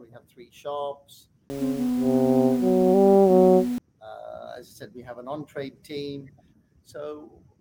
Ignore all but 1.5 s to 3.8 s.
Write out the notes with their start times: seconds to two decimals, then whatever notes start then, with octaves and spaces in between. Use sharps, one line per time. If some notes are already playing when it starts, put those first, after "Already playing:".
Already playing: C#3
1.60 C4
1.77 B3
1.94 C3
2.62 F#3
2.94 G3
3.28 F#3 B3